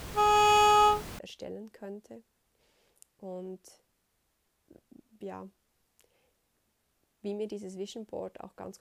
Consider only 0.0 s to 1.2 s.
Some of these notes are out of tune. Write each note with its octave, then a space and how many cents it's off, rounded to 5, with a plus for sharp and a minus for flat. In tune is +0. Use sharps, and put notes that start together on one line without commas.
G#4 +15